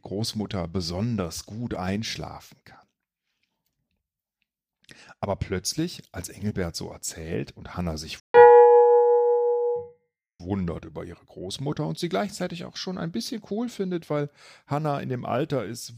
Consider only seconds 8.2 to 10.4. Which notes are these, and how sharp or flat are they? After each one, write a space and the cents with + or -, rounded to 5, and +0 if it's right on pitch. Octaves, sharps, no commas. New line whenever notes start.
B4 -45 G#5 +25